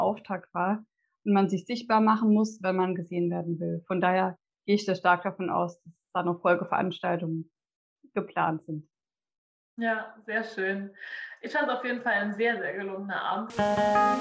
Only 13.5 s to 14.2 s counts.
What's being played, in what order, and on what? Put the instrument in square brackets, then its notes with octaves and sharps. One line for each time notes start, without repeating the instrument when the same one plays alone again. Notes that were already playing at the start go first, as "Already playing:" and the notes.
Already playing: [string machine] A#3
[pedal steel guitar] G#3 [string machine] C4
[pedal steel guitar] G#3
G#4